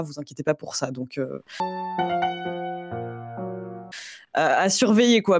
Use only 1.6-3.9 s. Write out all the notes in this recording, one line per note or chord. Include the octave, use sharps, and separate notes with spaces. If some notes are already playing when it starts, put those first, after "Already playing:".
Already playing: F#3 A5
F3 F#5
F5
F#5
F3
A#2
F#3